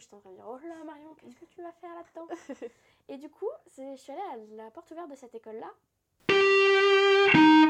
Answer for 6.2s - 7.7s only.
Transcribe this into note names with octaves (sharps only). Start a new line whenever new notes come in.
G4
D#4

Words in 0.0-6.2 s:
J'étais en train de dire, oh là, Marion, qu'est-ce que tu vas faire là-dedans? Et du coup, je suis allée à la porte ouverte de cette école-là